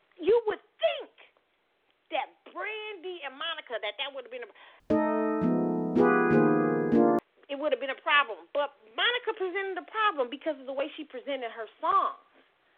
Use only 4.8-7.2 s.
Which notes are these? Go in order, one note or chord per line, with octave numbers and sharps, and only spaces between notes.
A3 D#4 A4 D#5
F3 G#3 B3
B3 F4 G4 G#4 B4
D#3 A#3 G#4 C5
A#3 D4 F4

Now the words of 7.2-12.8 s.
it would have been a problem. But Monica presented the problem because of the way she presented her songs.